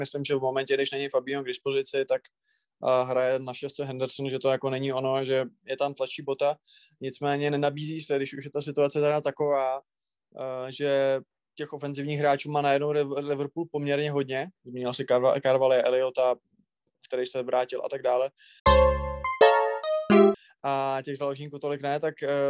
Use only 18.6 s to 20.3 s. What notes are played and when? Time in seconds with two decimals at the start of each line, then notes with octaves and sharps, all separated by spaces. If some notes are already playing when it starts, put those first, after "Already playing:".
18.66 C#2 C5 C#5 A5 C6
19.24 C6
19.41 A4 C#5 D#5 F5 A5 A#5
19.83 D#5
20.10 G#3 F4 G4 E5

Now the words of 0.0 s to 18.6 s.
myslím, že v momentě, když není Fabio k dispozici, tak a hraje na šestce Henderson, že to jako není ono, že je tam tlačí bota, nicméně nenabízí se, když už je ta situace teda taková, uh, že těch ofenzivních hráčů má najednou Liverpool poměrně hodně. Zmínil si Carvalho, Eliota, který se vrátil a tak dále.